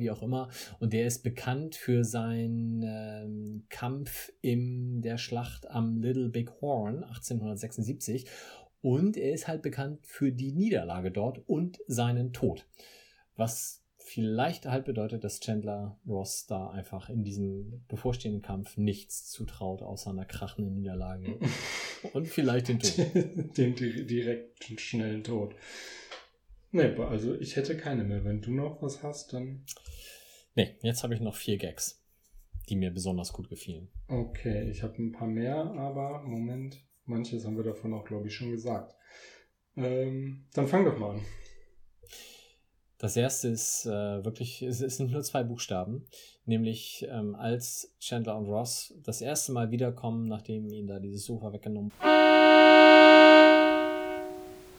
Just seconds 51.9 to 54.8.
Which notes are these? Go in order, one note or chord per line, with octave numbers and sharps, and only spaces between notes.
D#4 F#4